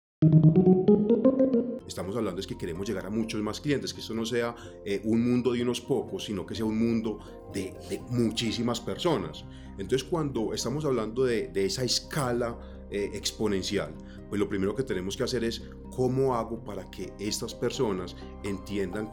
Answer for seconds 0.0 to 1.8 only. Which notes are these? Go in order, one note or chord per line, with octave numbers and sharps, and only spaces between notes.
D#3
D#3
D#3
F#3
F#3
G#3
A#3
C4
C4
A#3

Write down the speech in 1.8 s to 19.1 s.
Estamos hablando es que queremos llegar a muchos más clientes, que esto no sea eh, un mundo de unos pocos, sino que sea un mundo de, muchísimas personas. Entonces cuando estamos hablando de, esa escala eh, exponencial, pues lo primero que tenemos que hacer es cómo hago para que estas personas entiendan